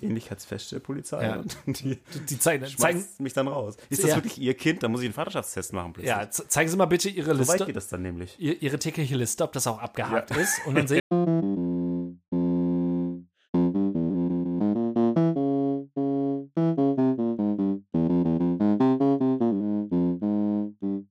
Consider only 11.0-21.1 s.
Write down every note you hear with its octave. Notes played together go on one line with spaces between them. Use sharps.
F3
E3
G2
F2
F2
F2
G2
E2
G2
F2
F2
F2
G#2
A#2
A#2
E3
C#3
C#3
E3
C#3
C3
A#2
G#2
G2
E2
F2
E2
F2
G#2
C3
C#3
C3
A#2
G2
G#2
F2
G#2
G2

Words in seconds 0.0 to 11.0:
Ähnlichkeitsfeststellpolizei Ja. und die Die zeigen, zeigen, mich dann raus. Ist das Ja. wirklich ihr Kind? Da muss ich einen Vaterschaftstest machen plötzlich. ja, ze- zeigen Sie mal bitte Ihre so weit Liste. geht das dann nämlich. ihr- ihre tägliche Liste, ob das auch abgehakt Ja. ist. Und dann sehe